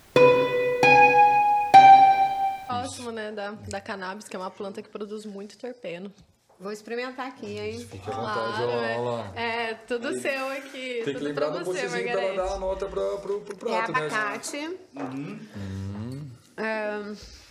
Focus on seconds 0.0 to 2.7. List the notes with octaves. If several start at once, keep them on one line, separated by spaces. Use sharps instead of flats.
B4
G#5
G5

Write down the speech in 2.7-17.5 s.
próximo, né, da, da cannabis, que é uma planta que produz muito terpeno. Vou experimentar aqui, hein? Fique à vontade, Claro, ó, é, ó lá. é, tudo seu aqui. Tem que tudo lembrar pra do você, pra ela dar a nota pra, pro, pro É prato, né? abacate. É,